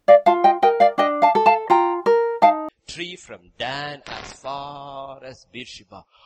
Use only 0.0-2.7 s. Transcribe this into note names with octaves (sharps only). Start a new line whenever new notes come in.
D5 F5
F4 F5 A5
D#5 G5
A#4 D#5 G5
D5 F5
D4 D#5 G5
F5 A5
A4
F5 A5
F4 G5 A#5
A#4
D#4 F5 A5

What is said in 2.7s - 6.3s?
tree from Dan as far as Beersheba